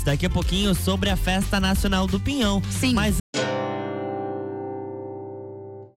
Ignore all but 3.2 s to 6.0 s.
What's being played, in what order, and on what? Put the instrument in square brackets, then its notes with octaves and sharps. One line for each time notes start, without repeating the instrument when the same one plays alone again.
[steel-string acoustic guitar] G#2 C3 E3 G3 C4 D4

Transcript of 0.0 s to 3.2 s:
daqui a pouquinho sobre a Festa Nacional do Pinhão. Sim. Mas